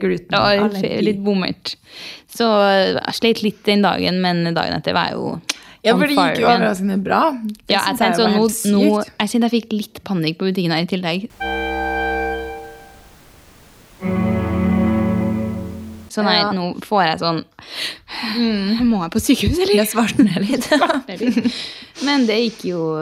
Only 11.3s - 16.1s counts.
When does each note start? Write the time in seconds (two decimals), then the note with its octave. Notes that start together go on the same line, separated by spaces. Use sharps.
11.41 C2 G5
14.03 F2 A2 F#3